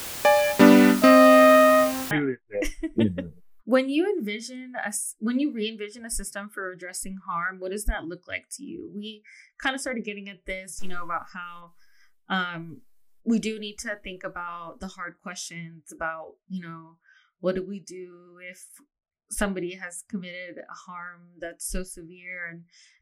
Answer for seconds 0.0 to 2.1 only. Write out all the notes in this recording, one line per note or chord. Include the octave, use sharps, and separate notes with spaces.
D5 G#5
G3 B3 D4
C4 D#5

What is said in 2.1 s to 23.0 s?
do this. Can't do it. When you envision a when you re-envision a system for addressing harm, what does that look like to you? We kind of started getting at this, you know, about how um, we do need to think about the hard questions about, you know, what do we do if somebody has committed a harm that's so severe and